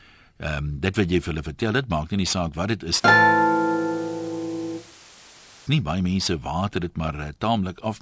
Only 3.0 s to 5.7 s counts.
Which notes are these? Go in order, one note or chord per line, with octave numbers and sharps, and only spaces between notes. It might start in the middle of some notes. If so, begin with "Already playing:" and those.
A2 E3 F3 F5 A5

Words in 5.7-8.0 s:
nie. Baie mense water dit maar uh, taamlik af.